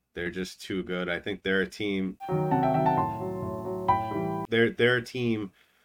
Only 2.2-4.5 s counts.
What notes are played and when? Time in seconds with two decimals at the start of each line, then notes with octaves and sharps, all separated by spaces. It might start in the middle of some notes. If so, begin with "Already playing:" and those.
Already playing: G5
2.28 D#3 F#3
2.51 C3 F#5 A5
2.63 E5 G5
2.74 D#3 F#3 E5 G5
2.85 F#5 A5
2.97 A2 A5 C6
3.20 F#3
3.42 A2
3.65 F#3
3.88 A2 G5 B5
4.11 E3 G3